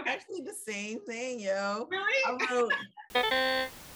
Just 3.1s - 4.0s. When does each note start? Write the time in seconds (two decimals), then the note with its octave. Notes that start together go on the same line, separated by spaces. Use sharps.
3.15 B3
3.23 A4
3.31 C4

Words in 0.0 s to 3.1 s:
Okay. Actually, the same thing, yo. Really? I wrote,